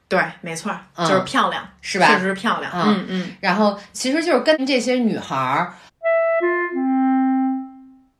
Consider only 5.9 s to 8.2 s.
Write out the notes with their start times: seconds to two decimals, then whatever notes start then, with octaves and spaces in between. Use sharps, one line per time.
6.03 E5
6.42 F4
6.74 C4